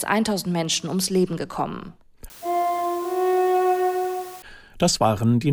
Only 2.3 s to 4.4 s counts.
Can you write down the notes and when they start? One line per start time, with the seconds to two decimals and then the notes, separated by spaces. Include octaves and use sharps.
2.44 F4
3.06 F#4